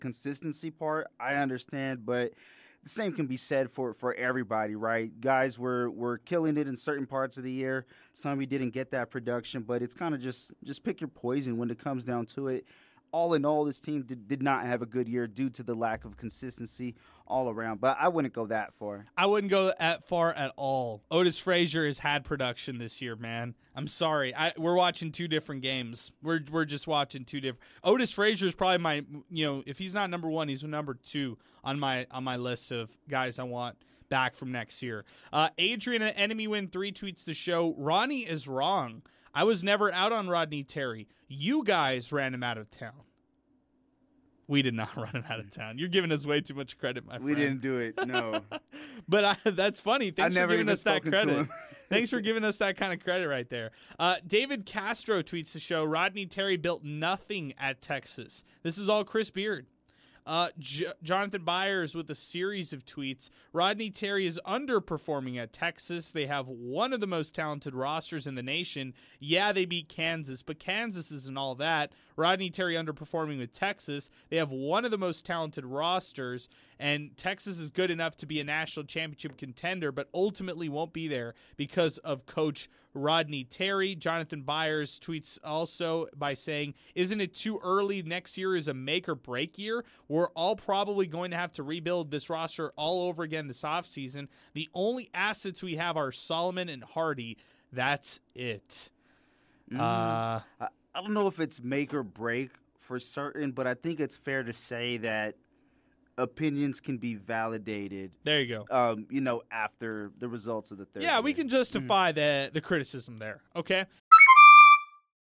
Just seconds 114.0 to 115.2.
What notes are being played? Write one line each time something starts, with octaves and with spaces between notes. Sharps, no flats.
E6
C#7
C6
D6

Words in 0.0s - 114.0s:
consistency part I understand, but the same can be said for, for everybody, right? Guys were were killing it in certain parts of the year. Some of you didn't get that production, but it's kind of just just pick your poison when it comes down to it all in all, this team did, did not have a good year due to the lack of consistency all around. But I wouldn't go that far. I wouldn't go that far at all. Otis Frazier has had production this year, man. I'm sorry. I, we're watching two different games. We're we're just watching two different. Otis Frazier is probably my you know if he's not number one, he's number two on my on my list of guys I want back from next year. Uh, Adrian Enemy Win three tweets the show. Ronnie is wrong. I was never out on Rodney Terry. You guys ran him out of town. We did not run him out of town. You're giving us way too much credit, my friend. We didn't do it. No. but I, that's funny. Thanks for giving us that credit. Thanks for giving us that kind of credit right there. Uh, David Castro tweets the show Rodney Terry built nothing at Texas. This is all Chris Beard. Uh, J- Jonathan Byers with a series of tweets. Rodney Terry is underperforming at Texas. They have one of the most talented rosters in the nation. Yeah, they beat Kansas, but Kansas isn't all that. Rodney Terry underperforming with Texas. They have one of the most talented rosters, and Texas is good enough to be a national championship contender, but ultimately won't be there because of Coach Rodney Terry. Jonathan Byers tweets also by saying, Isn't it too early? Next year is a make or break year. We're all probably going to have to rebuild this roster all over again this offseason. The only assets we have are Solomon and Hardy. That's it. Mm. Uh, I, I don't know if it's make or break for certain, but I think it's fair to say that opinions can be validated. There you go. Um, you know, after the results of the third. Yeah, we can justify mm. the the criticism there. Okay.